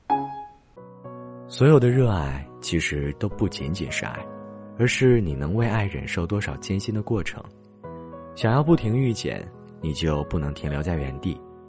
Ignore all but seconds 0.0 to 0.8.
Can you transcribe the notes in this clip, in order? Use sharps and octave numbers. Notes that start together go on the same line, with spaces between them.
C#3 G#5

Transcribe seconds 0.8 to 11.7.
所有的热爱其实都不仅仅是爱，而是你能为爱忍受多少艰辛的过程。想要不停遇见，你就不能停留在原地。